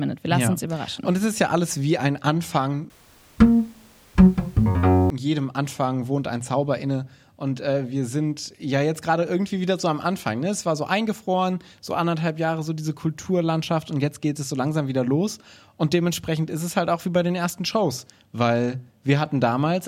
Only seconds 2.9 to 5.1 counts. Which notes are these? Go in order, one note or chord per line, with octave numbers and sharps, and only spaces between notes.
A#3
F#3
F3
A2
F#2
F2
F#2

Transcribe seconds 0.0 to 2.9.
minute. Wir lassen ja. uns überraschen. Und es ist ja alles wie ein Anfang.